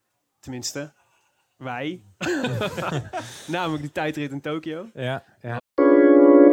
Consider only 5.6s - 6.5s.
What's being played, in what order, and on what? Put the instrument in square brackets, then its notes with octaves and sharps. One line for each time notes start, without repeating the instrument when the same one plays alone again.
[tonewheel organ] C#4 D4 F4 G#4 B4 C#5